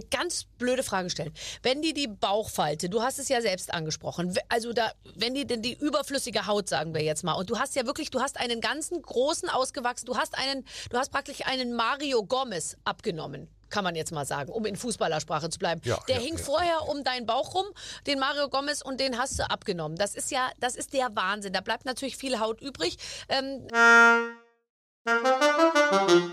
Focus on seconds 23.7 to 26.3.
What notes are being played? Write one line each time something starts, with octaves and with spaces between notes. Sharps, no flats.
A#3
A#3
C4
D4
E4
D4
G3
F3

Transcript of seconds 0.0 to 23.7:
ganz blöde Frage stellen. Wenn die die Bauchfalte, du hast es ja selbst angesprochen, also da, wenn die denn die überflüssige Haut, sagen wir jetzt mal, und du hast ja wirklich, du hast einen ganzen großen ausgewachsen, du hast einen, du hast praktisch einen Mario Gomez abgenommen. Kann man jetzt mal sagen, um in Fußballersprache zu bleiben. Ja, der ja, hing ja, vorher um deinen Bauch rum, den Mario Gomez, und den hast du abgenommen. Das ist ja, das ist der Wahnsinn. Da bleibt natürlich viel Haut übrig. Ähm,